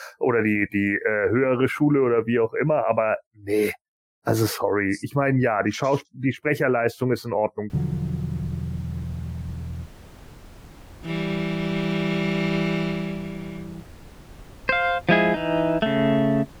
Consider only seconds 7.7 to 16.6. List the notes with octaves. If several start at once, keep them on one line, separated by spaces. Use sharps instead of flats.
E1 D3 F3 F#3
E3 G3
C5 F5
F3 G#3 E4 G#4
E3 D#4
C#3 A3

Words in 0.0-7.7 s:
oder die, die äh, höhere Schule oder wie auch immer, aber nee, Also sorry, ich meine ja, die Schaus die Sprecherleistung ist in Ordnung.